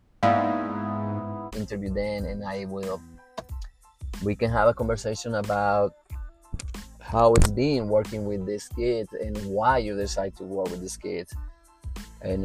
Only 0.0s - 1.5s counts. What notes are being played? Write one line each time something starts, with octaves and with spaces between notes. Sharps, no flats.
G#2 A#3 B3 E4 D5 F5